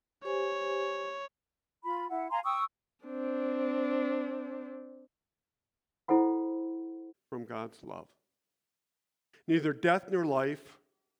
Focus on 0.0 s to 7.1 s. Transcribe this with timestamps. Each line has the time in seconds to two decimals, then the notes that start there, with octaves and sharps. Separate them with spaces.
0.25 G4 C5 C#5 G#5
1.84 F4 B5
2.09 E4 F#5
2.31 F5 G#5 A#5 C6
2.44 G5 C#6 D#6 E6
3.05 C4 D4
6.08 E4 A4 C5 F#5 B5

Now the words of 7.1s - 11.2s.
from God's love. Neither death nor life,